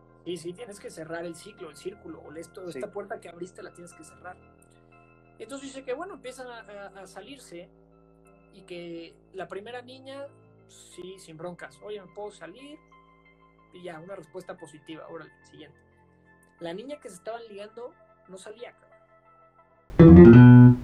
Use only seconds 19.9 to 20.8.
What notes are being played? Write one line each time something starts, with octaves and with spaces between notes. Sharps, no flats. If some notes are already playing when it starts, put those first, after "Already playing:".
E3
F2
F3
A#2
B2